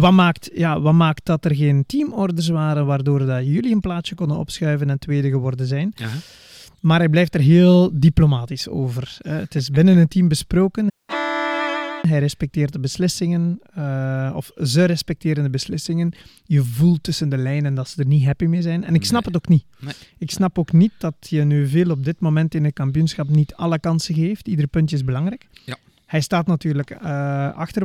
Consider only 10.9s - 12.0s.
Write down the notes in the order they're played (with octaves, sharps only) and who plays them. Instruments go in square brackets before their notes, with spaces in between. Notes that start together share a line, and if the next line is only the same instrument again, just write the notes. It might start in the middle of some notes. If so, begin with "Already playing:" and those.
[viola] D4 E4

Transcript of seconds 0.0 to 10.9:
Wat maakt, ja, wat maakt dat er geen teamorders waren waardoor dat jullie een plaatsje konden opschuiven en tweede geworden zijn? Ja. Maar hij blijft er heel diplomatisch over. Uh, het is binnen een team besproken.